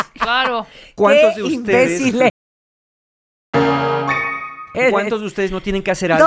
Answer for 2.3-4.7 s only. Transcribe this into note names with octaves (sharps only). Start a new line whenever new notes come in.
E2 C#3 A#3 A6
C#6 D#6 A6 A#6 C#7 D#7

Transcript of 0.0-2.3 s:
Claro. ¿Cuántos de ustedes